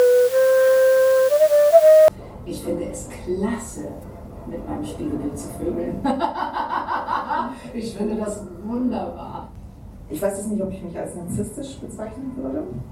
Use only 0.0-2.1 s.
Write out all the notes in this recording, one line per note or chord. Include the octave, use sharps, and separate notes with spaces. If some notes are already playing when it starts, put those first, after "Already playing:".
Already playing: B4
C5
D5
D#5
D5
E5
D#5